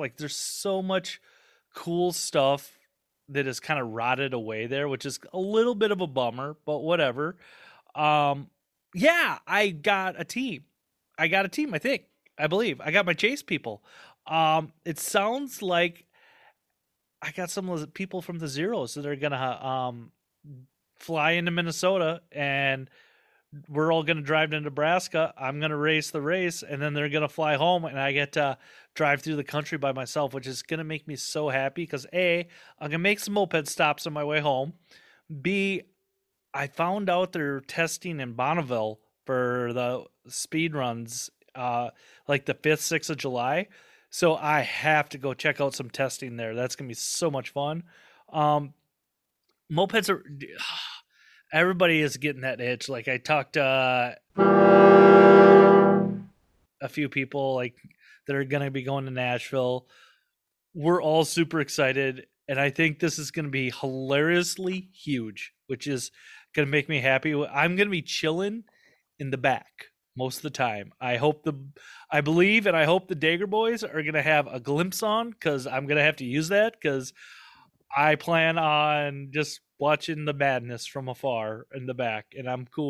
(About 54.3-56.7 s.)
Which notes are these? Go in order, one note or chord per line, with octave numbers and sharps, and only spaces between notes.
A#2 E3 G3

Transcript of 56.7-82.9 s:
a few people like that are gonna be going to Nashville. We're all super excited, and I think this is gonna be hilariously huge, which is gonna make me happy. I'm gonna be chilling in the back most of the time. I hope the, I believe and I hope the Dagger boys are gonna have a glimpse on because I'm gonna have to use that because I plan on just watching the madness from afar in the back, and I'm cool